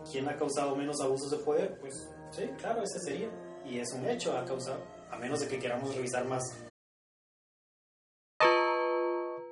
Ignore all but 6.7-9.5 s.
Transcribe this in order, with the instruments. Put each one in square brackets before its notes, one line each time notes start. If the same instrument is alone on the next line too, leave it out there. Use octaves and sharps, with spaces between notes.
[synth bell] F4 B4 A#5 [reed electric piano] D#5 A5 C#6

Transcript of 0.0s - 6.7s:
quién ha causado menos abusos de poder, pues sí, claro, ese sería. Y es un hecho, ha causado, a menos de que queramos revisar más